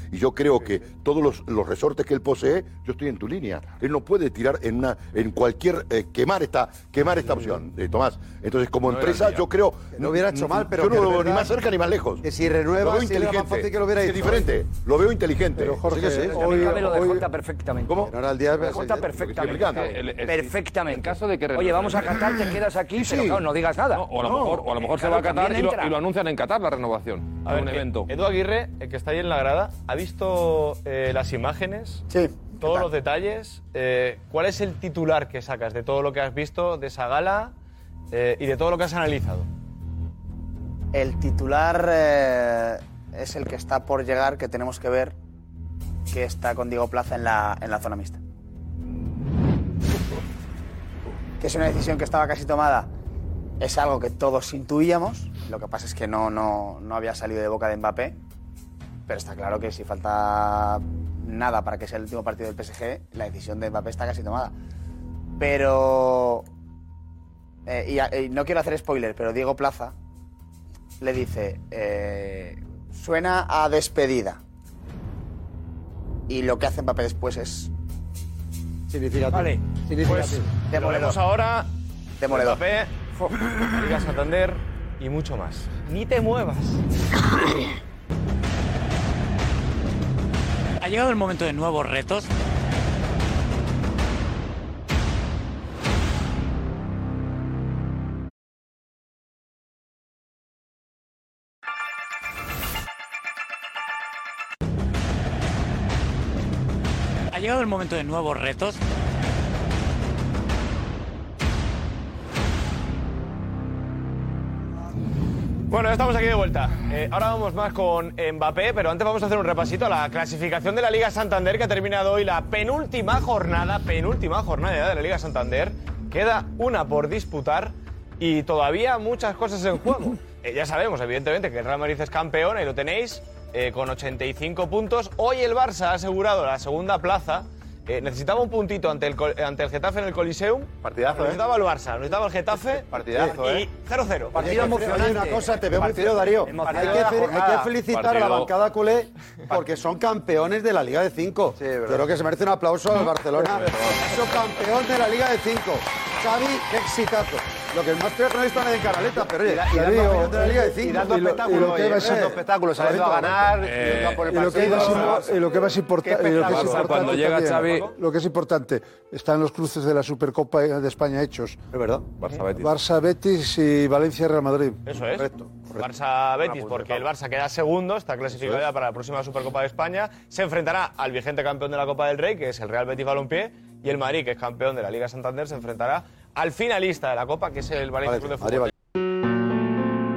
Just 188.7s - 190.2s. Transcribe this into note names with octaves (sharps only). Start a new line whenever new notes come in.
F#3
A#2
A3
C4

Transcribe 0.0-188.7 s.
Y yo creo que todos los, los resortes que él posee, yo estoy en tu línea. Él no puede tirar en una en cualquier, eh, quemar esta quemar esta opción, eh, Tomás. Entonces, como No empresa, el yo creo... Que lo hubiera hecho mal, pero Yo no lo veo ni más cerca ni más lejos. Que si renueva, lo veo más inteligente. fácil que lo hubiera Es hecho. diferente, lo veo inteligente. Pero, Jorge, Sí hoy- lo está perfectamente. ¿Cómo? No el perfectamente. El- el- perfectamente. en caso de que Oye, vamos a Qatar, te quedas aquí, pero claro, no digas nada. No, o a lo No, mejor, o a lo mejor se va a Qatar y lo, entra. y lo anuncian en Qatar la renovación. A A ver, un eh, evento. Edu Aguirre, el que está ahí en la grada, ¿ha visto eh, las imágenes? Sí. Todos los detalles. Eh, ¿Cuál es el titular que sacas de todo lo que has visto de esa gala eh, y de todo lo que has analizado? El titular eh, es el que está por llegar, que tenemos que ver, que está con Diego Plaza en la, en la zona mixta. Que es una decisión que estaba casi tomada. Es algo que todos intuíamos. Lo que pasa es que no, no, no había salido de boca de Mbappé. Pero está claro que si falta nada para que sea el último partido del PSG, la decisión de Mbappé está casi tomada. Pero. eh, y, a- y no quiero hacer spoiler, pero Diego Plaza le dice: eh, Suena a despedida. Y lo que hace Mbappé después es. Significativo. Vale, Significativo. Lo Demoledor. vemos ahora. Demoledor. Mbappé, Liga Santander y mucho más. Ni te muevas. Ha llegado el momento de nuevos retos. Ha llegado el momento de nuevos retos. Bueno, ya estamos aquí de vuelta. Eh, ahora vamos más con Mbappé, pero antes vamos a hacer un repasito a la clasificación de la Liga Santander que ha terminado hoy la penúltima jornada, penúltima jornada de la Liga Santander. Queda una por disputar y todavía muchas cosas en juego. Eh, ya sabemos, evidentemente, que el Real Madrid es campeón, ahí lo tenéis, eh, con 85 puntos. Hoy el Barça ha asegurado la segunda plaza. Eh, necesitaba un puntito ante el, Col- ante el Getafe en el Coliseum. Partidazo, ¿eh? Necesitaba el Barça, necesitaba el Getafe. Partidazo, eh, ¿eh? Y 0-0. Oye, oye, una cosa, te veo muy Partido- frío, Darío. emocionante Hay que, hay que felicitar a la Partido- bancada culé porque son campeones de la Liga de 5. Yo creo que se merece un aplauso al Barcelona. Son campeón de la Liga de 5. Xavi, qué exitazo. Lo que más creo que no he visto a nadie en Canaleta, pero oye, Y dando- campeón de la Liga de y 5. dando Y lo- espectáculo, y lo que oye, va a ser- dando espectáculo, saliendo a Correcto, ganar, Eh, yendo a por el Y lo, que partido. más, y lo que importante Cuando llega Xavi- lo que es importante están los cruces de la Supercopa de España hechos Es verdad. Barça Betis. Barça Betis y Valencia Real Madrid Eso es. Correcto, Barça Betis, porque el Barça queda segundo, está clasificado ya para la próxima Supercopa de España. Se enfrentará al vigente campeón de la Copa del Rey, que es el Real Betis Balompié, y el Madrid, que es campeón de la Liga Santander, se enfrentará al finalista de la Copa, que es el Valencia Club de Fútbol.